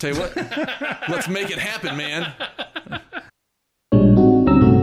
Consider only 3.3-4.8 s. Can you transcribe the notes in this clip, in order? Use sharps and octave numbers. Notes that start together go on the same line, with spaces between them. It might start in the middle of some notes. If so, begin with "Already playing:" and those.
A1 A#2 G3 G#3 D4 C#5
C4 D#4 F#4
D2 G3 C4 C#4 A#5 E6
A#1 G2 C3 A3 F#4